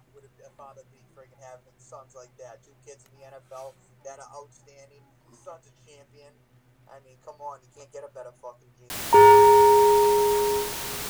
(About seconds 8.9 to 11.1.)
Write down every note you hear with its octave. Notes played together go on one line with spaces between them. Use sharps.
G#4 A#5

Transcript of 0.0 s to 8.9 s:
would a father be freaking having sons like that? Two kids in the NFL that are outstanding. Son's a champion. I mean, come on, you can't get a better fucking gene.